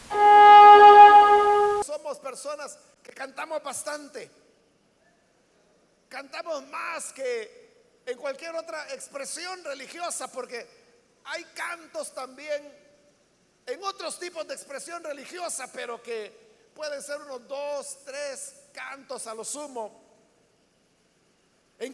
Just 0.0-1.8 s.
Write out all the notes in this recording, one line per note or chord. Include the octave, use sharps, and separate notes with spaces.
G#4